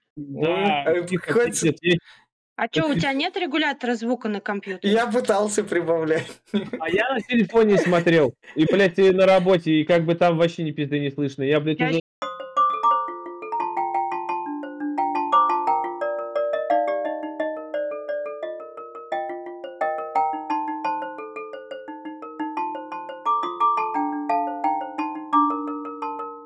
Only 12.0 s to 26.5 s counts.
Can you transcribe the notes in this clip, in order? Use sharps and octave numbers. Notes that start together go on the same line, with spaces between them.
C5 C6 D#6
C5
C5 D6
A4 D#6
A#5 D6
C5
F4
F4
A4
A#5
F4 A5 C6
F4 G5 A#5
F4 G5 A#5
F4 A5 C6
F4 A5 C6
D4
C5
D4
F4 G5 A#5
F4 A5 C6
C5 A#5 D6
F4 A5 C6
A#4 G5 A#5
F4
A#4 D5
A#4
A#4 D5
A#4 D#5
D#4 D5 F5
G4 D5
D#4 D#5
D#4
D#4 D#5
A#4
C5 D5
A4
C5 D5
A4
F4 D#5
A#4
A#4
A#4
F4 D#5 G5
F4
F4
C5
A#4 D#5 G5
A#4
A#4 G5 A#5
D#4
D#4 A5 C6
D#4
C5 A5 C6
C5
A4
A4
C5
C5
D#4
D#4
A#4
D#4
F4 A5 C6
C5
C5 A5 C6
C5
A4 A#5 D6
F4 C6 D#6
A4 A#5 D6
A4 A5 C6
D4 G5 A#5
D4
A4 F5 A5
C5
D#4 G5 A#5
C5
D#4 A5 C6
D#4
D4 A#5 D6
A#4
A#4
A#4
A#4 A5 C6
A#4